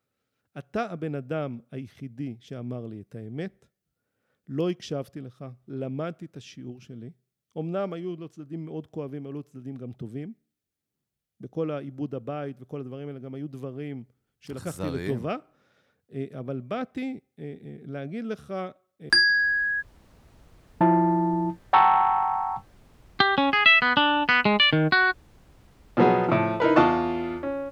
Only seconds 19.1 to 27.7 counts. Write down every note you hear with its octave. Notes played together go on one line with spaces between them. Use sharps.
G#6
F3 E4 A5
F#5 G5 A5 A#5 C#6 E6
G4
C#4
G#4
E5
B3
D4
B3
G#3
D5
D#3
F#4
B2 F3 F#3 B3 F#4 G#4
A2 F3
D#4 E4 A#4 B4
E2 F4 D#5 A5 C#6 F#6
C#4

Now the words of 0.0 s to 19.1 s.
אתה הבן אדם היחידי שאמר לי את האמת, לא הקשבתי לך, למדתי את השיעור שלי. אמנם היו לו צדדים מאוד כואבים, היו לו צדדים גם טובים. בכל העיבוד הבית וכל הדברים האלה, גם היו דברים שלקחתי אכזריים. לטובה. אה, אבל באתי אה, אה, להגיד לך